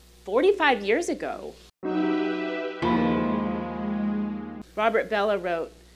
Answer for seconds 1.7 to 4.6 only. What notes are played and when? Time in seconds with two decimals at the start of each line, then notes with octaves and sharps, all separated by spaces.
1.83 F#3 D#4 G4 B4 E5
2.82 D#2 F3 G#3 B5